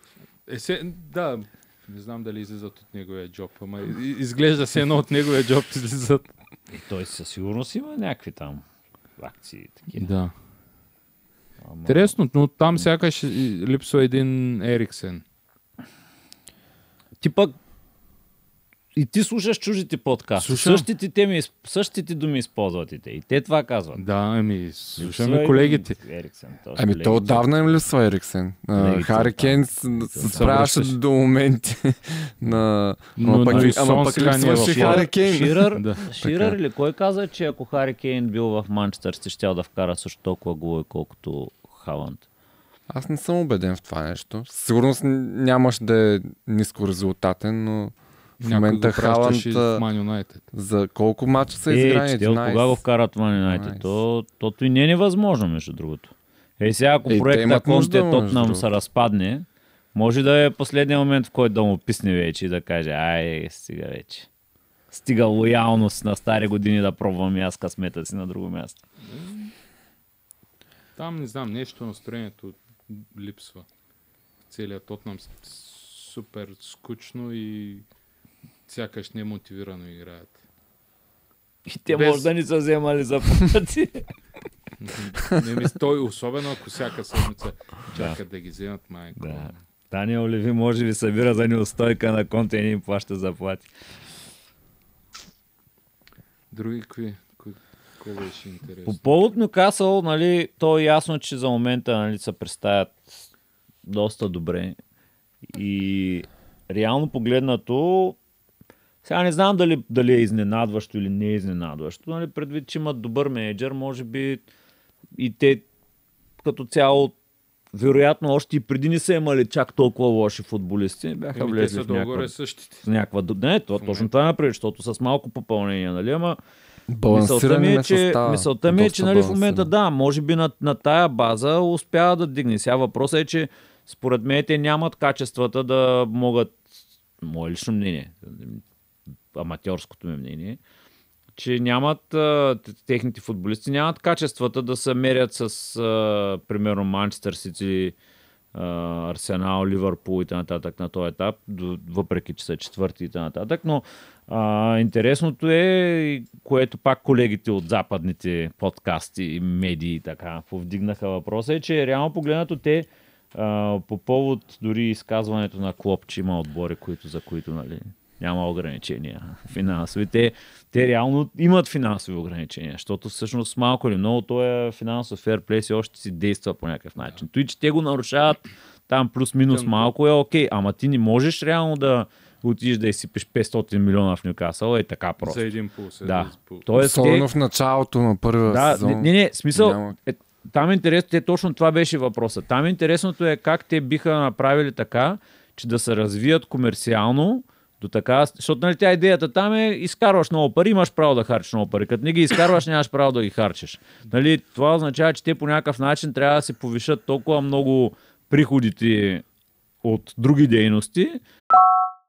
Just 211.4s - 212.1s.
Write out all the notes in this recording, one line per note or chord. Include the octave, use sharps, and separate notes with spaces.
F#5 C#6 E6